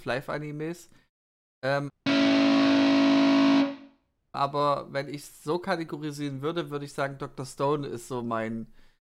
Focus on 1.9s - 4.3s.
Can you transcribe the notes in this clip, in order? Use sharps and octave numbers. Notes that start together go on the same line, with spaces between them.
C#4 E4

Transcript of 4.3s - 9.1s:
aber wenn ich so kategorisieren würde, würde ich sagen, Dr. Stone ist so mein